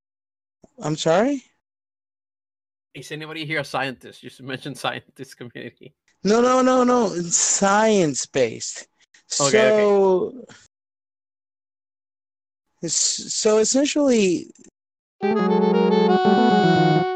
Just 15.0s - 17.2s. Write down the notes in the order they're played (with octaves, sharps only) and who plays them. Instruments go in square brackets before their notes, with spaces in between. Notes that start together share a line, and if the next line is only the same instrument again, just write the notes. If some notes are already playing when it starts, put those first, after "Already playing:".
[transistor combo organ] G#3 [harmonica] G4
[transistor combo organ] A3
[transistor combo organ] F#3 G#3 [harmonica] G#4
[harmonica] A4
A4
A#4
A4
F#4
[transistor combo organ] G3 A3
A3 B3
F#3 G#3
E3 F#3
D#3 F3
F3